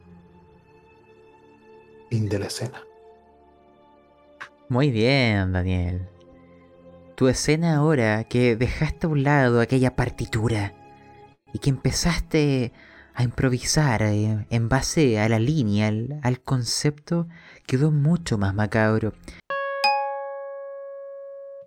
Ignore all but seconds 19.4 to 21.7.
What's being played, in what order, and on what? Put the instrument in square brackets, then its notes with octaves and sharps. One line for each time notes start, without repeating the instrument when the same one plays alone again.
[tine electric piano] C#5
[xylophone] G#5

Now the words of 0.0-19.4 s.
Fin de la escena. Muy bien, Daniel. Tu escena ahora que dejaste a un lado aquella partitura y que empezaste a improvisar eh, en base a la línea, al, concepto, quedó mucho más macabro.